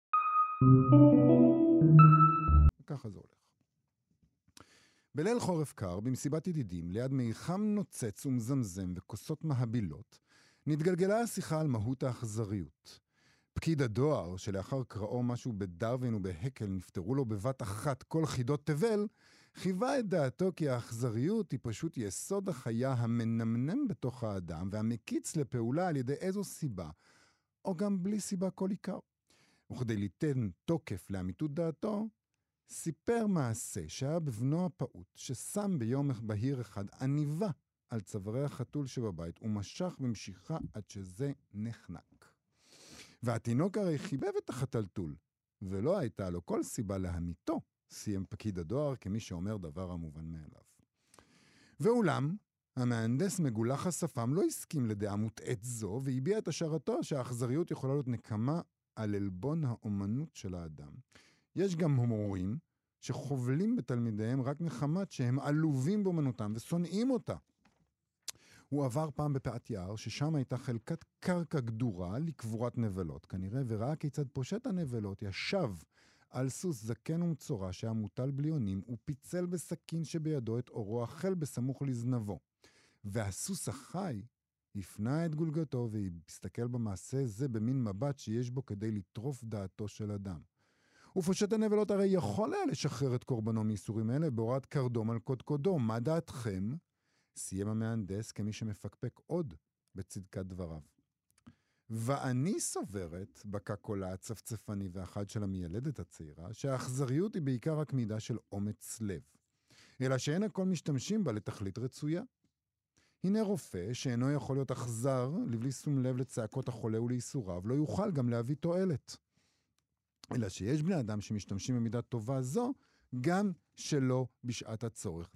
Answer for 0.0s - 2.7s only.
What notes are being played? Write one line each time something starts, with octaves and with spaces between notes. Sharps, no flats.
D#6
C3
D4
B3
E4
D#3
E6
D2